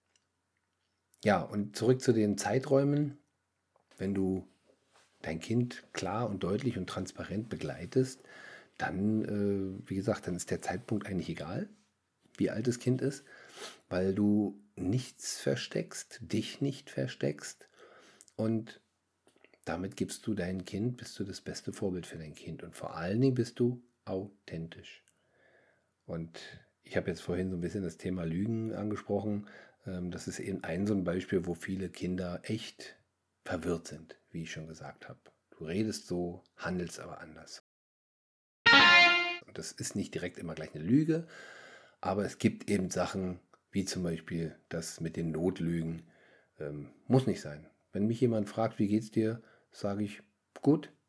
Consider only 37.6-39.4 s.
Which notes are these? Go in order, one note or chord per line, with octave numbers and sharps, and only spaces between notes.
A#4
C#4
F4